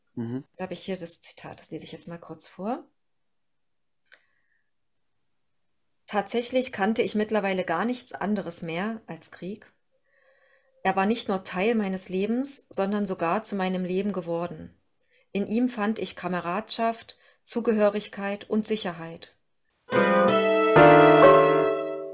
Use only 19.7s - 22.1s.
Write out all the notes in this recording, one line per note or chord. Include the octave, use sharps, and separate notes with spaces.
F3 G3 G#3 C4 B4
D#4 A4 E5
D#3 D4 F4
G4 C#5 C#6